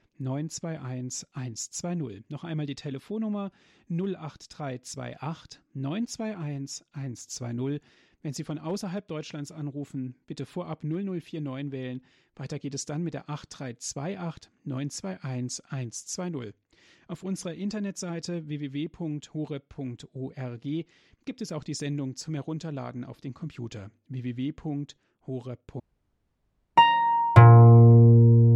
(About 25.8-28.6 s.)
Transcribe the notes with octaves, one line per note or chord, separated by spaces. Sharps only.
A#5
A#2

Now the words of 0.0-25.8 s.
921 120. Noch einmal die Telefonnummer 08328 921 120. Wenn Sie von außerhalb Deutschlands anrufen, bitte vorab 0049 wählen. Weiter geht es dann mit der 8328 921 120. Auf unserer Internetseite www.hore.org gibt es auch die Sendung zum Herunterladen auf den Computer www.hore.org,